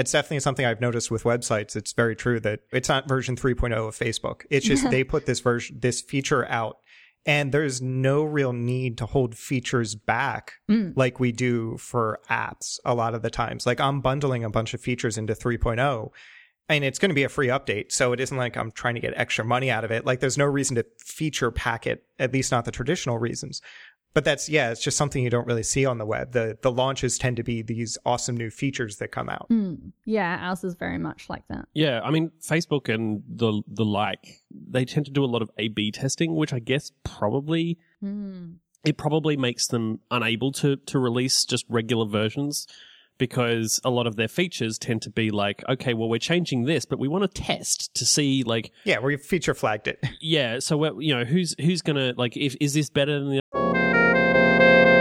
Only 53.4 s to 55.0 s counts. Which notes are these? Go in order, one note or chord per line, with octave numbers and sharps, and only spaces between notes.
C#2 C3 F3 A#3 C#5
C5
A#4
C5
C#2 C3 F3 A#3 C5
C5
C5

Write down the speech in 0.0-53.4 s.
It's definitely something I've noticed with websites. It's very true that it's not version 3.0 of Facebook. It's just they put this version this feature out and there's no real need to hold features back mm. like we do for apps a lot of the times. Like I'm bundling a bunch of features into 3.0 and it's going to be a free update. So it isn't like I'm trying to get extra money out of it. Like there's no reason to feature packet, at least not the traditional reasons. But that's, yeah, it's just something you don't really see on the web. The, the launches tend to be these awesome new features that come out. Hmm. Yeah, ours is very much like that. Yeah, I mean Facebook and the the like, they tend to do a lot of A/B testing, which I guess probably hmm. it probably makes them unable to to release just regular versions because a lot of their features tend to be like, okay, well we're changing this, but we want to test to see like Yeah, we feature flagged it. yeah, so we're, you know who's who's gonna like if is this better than the